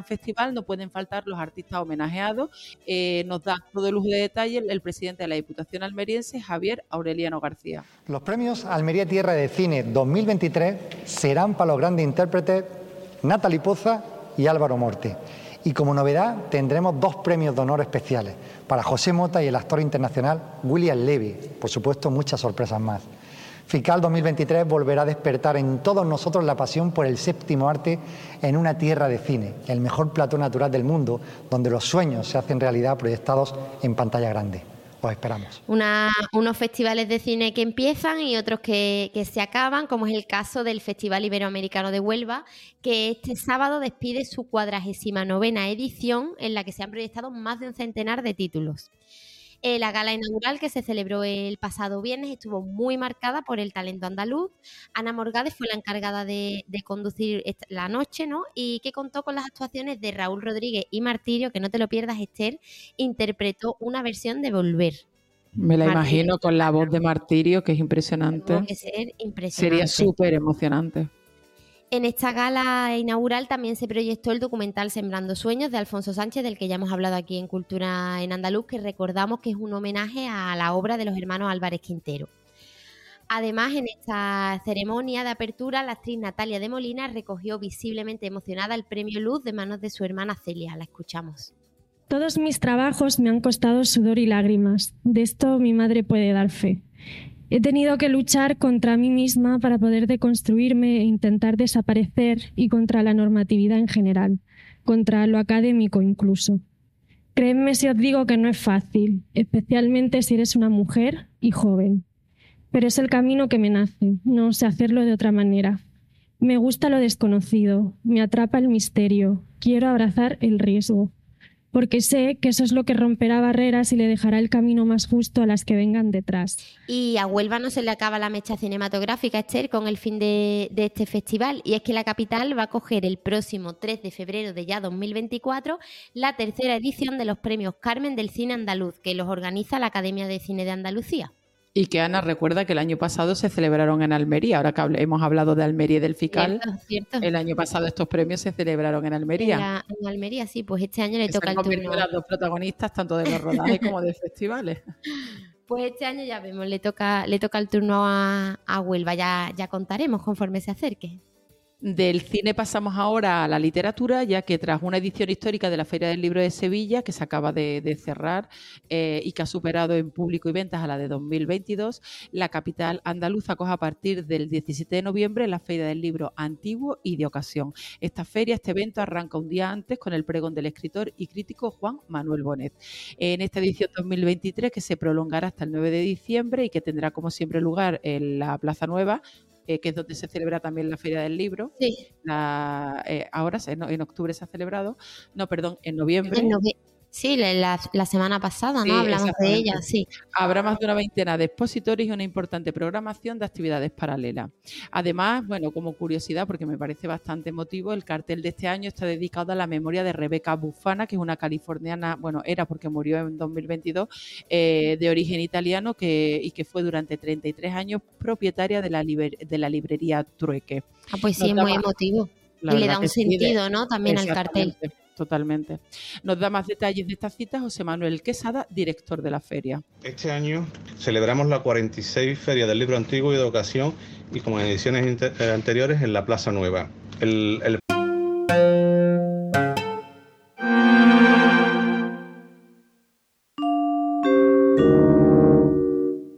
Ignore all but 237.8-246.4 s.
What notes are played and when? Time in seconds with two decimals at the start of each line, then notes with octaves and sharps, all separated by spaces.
237.90 F4
238.49 F3
239.54 C#3
239.77 A4
240.60 F3 A#3 B3 G5
243.58 D4 F5
244.23 C#4 G4 C5
244.77 F#1 D2 D#3 D4 F#4 A#4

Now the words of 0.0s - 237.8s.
festival, no pueden faltar los artistas homenajeados. nos da todo lujo de detalle el presidente de la Diputación almeriense Javier Aureliano García. Los premios Almería Tierra de Cine 2023 serán para los grandes intérpretes Natalie Poza y Álvaro Morte. Y como novedad tendremos dos premios de honor especiales para José Mota y el actor internacional William Levy. Por supuesto, muchas sorpresas más. FICAL 2023 volverá a despertar en todos nosotros la pasión por el séptimo arte en una tierra de cine, el mejor plato natural del mundo, donde los sueños se hacen realidad proyectados en pantalla grande. Os esperamos. unos festivales de cine que empiezan y otros que, se acaban, como es el caso del Festival Iberoamericano de Huelva, que este sábado despide su cuadragésima novena edición, en la que se han proyectado más de un centenar de títulos. Eh, la gala inaugural que se celebró el pasado viernes estuvo muy marcada por el talento andaluz. Ana Morgade fue la encargada de, conducir la noche, ¿no? Y que contó con las actuaciones de Raúl Rodríguez y Martirio, que no te lo pierdas, Esther, interpretó una versión de Volver. Me la imagino con la voz de Martirio, que es impresionante. Que ser impresionante. Sería súper emocionante. En esta gala inaugural también se proyectó el documental Sembrando Sueños de Alfonso Sánchez, del que ya hemos hablado aquí en Cultura en Andaluz, que recordamos que es un homenaje a la obra de los hermanos Álvarez Quintero. Además, en esta ceremonia de apertura, la actriz Natalia de Molina recogió visiblemente emocionada el premio Luz de manos de su hermana Celia. La escuchamos. Todos mis trabajos me han costado sudor y lágrimas. De esto mi madre puede dar fe. He tenido que luchar contra mí misma para poder deconstruirme e intentar desaparecer y contra la normatividad en general, contra lo académico incluso. Créeme si os digo que no es fácil, especialmente si eres una mujer y joven. Pero es el camino que me nace, no sé hacerlo de otra manera. Me gusta lo desconocido, me atrapa el misterio, quiero abrazar el riesgo porque sé que eso es lo que romperá barreras y le dejará el camino más justo a las que vengan detrás. Y a Huelva no se le acaba la mecha cinematográfica, Esther, con el fin de, este festival, y es que la capital va a coger el próximo 3 de febrero de ya 2024 la tercera edición de los premios Carmen del Cine Andaluz, que los organiza la Academia de Cine de Andalucía. Y que Ana recuerda que el año pasado se celebraron en Almería. Ahora que hemos hablado de Almería y del FICAL, el año pasado estos premios se celebraron en Almería. En, Almería, sí, pues este año le toca el turno. las dos protagonistas, tanto de los rodajes como de festivales. Pues este año ya vemos, le toca, le toca el turno a, a Huelva, ya, ya contaremos conforme se acerque. Del cine pasamos ahora a la literatura, ya que tras una edición histórica de la Feria del Libro de Sevilla, que se acaba de, cerrar eh, y que ha superado en público y ventas a la de 2022, la capital andaluza coge a partir del 17 de noviembre la Feria del Libro Antiguo y de Ocasión. Esta feria, este evento arranca un día antes con el pregón del escritor y crítico Juan Manuel Bonet. En esta edición 2023, que se prolongará hasta el 9 de diciembre y que tendrá como siempre lugar en la Plaza Nueva, eh, que es donde se celebra también la Feria del Libro. Sí. Eh, ahora, en, octubre se ha celebrado, no, perdón, en noviembre. Sí, la, semana pasada, ¿no? Hablamos de ella, sí. Habrá más de una veintena de expositores y una importante programación de actividades paralelas. Además, bueno, como curiosidad, porque me parece bastante emotivo, el cartel de este año está dedicado a la memoria de Rebeca Bufana, que es una californiana, bueno, era porque murió en 2022, eh, de origen italiano que, y que fue durante 33 años propietaria de la, de la librería Trueque. Ah, pues sí, es muy emotivo. y le da un sentido, ¿no? También al cartel totalmente. Nos da más detalles de esta cita José Manuel Quesada, director de la feria. Este año celebramos la 46 Feria del Libro Antiguo y de Ocasión y como en ediciones eh, anteriores en la Plaza Nueva. El,